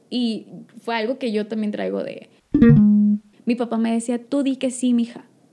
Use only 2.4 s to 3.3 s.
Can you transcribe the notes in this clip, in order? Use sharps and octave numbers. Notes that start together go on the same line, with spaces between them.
D4
A#3
D3
G#3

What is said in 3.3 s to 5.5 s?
Mi papá me decía, tú di que sí, mija.